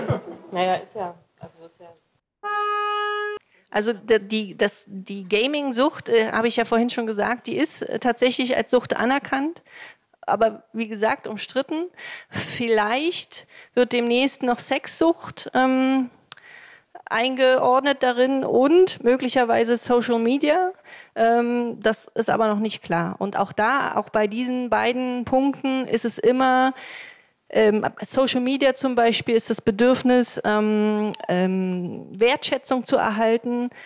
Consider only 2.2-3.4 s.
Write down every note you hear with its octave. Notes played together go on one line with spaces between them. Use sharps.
G#4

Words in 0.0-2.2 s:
naja, ist ja. Also, ist ja